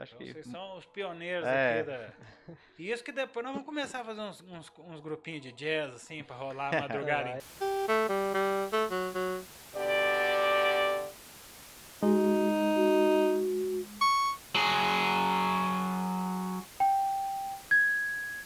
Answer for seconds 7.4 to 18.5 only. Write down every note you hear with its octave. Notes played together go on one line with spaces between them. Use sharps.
G4
A3
G3
G3
A3
F#3
F#3
B2 D3 G4 D5
G#3 D#4 F#4
F#4
C#6
F#3 G#4
G5
G#6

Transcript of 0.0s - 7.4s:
Acho Então, que vocês são os pioneiros É. aqui da. E isso que depois nós vamos começar a fazer uns, uns, uns grupinhos de jazz, assim, pra rolar a madrugada Ah, é.